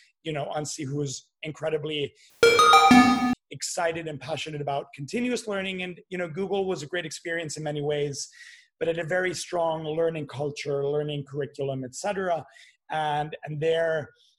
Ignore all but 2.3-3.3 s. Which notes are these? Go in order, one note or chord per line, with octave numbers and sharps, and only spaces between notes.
A#4
D#6
G5
B3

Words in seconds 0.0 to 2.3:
you know Anssi who's incredibly